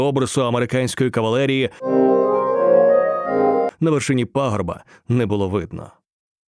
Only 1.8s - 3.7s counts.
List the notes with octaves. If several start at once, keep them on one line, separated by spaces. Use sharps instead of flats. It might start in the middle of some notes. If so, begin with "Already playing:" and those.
C3 D#3 G3 C4 C5
G#4
A#4
C5
G#2 F3 A#3 C#5
D#5
D#5
G2 D#3 G#3 C4 F5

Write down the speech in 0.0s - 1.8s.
обрису американської кавалерії